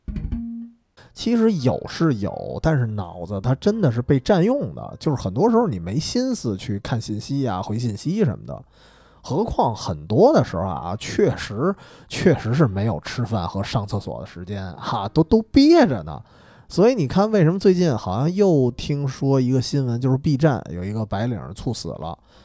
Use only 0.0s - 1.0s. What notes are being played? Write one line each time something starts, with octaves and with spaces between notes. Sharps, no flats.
G#3
D#3
C4
A#3